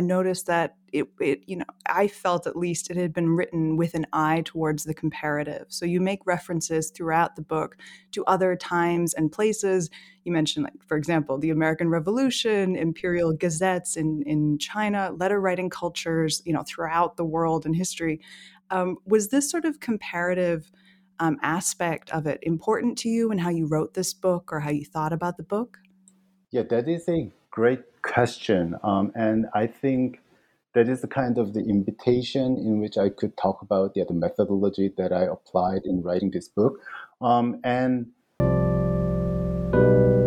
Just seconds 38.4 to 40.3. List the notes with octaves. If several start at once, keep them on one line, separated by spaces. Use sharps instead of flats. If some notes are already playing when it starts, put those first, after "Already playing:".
Already playing: C2 C3 F3 D5
B1 B2 G3 B4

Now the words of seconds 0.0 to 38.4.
noticed that it, it, you know, I felt at least it had been written with an eye towards the comparative. So you make references throughout the book to other times and places. You mentioned, like, for example, the American Revolution, imperial gazettes in, in China, letter writing cultures, you know, throughout the world and history. Um, was this sort of comparative um, aspect of it important to you and how you wrote this book or how you thought about the book? Yeah, that is a great question. Um, and I think that is the kind of the invitation in which I could talk about yeah, the methodology that I applied in writing this book. Um, and